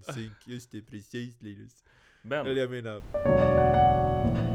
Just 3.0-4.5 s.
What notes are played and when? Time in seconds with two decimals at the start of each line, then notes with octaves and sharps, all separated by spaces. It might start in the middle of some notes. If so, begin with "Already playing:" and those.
3.14 D5
3.25 E1 D2 D3 F#3 C#5
3.42 D5
3.58 F#5
3.74 F#5
4.23 A#1 A2 E3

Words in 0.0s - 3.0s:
synk? Just det, precis Linus. Men Eller jag menar,